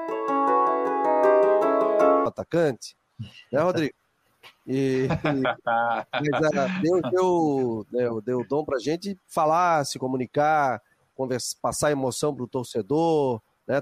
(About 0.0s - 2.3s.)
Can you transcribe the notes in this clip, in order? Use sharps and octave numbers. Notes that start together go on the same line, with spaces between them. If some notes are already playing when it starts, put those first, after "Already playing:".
Already playing: E4
A4 C#5
C#4
F#4 B4
E4
G#4 B4
D#4
G4 C5
G#3
C#4 E4 A4
G#3
C#4 F4 A4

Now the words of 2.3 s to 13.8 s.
atacante, né, Rodrigo? E, e mas, uh, Deus deu, deu, deu dom pra gente falar, se comunicar, conversa, passar emoção pro torcedor, né?